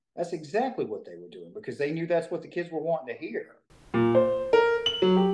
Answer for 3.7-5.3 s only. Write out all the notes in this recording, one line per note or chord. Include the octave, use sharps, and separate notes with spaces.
A#2
C5
A#4
F#7
F#3
G4